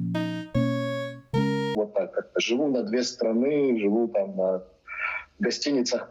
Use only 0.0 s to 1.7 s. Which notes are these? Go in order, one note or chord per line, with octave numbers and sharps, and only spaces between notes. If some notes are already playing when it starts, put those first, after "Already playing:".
Already playing: A#2 F3 A#3 C#4
D#4
B2 A#3 C#4 C#5
C#3 G#3 C#4 A#4